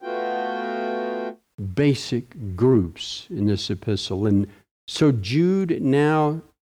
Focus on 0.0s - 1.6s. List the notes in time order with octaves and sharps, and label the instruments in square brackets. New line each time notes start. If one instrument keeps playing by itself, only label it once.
[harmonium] A3 B3 F4 F#4 G5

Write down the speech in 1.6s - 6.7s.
basic groups in this epistle. And so Jude now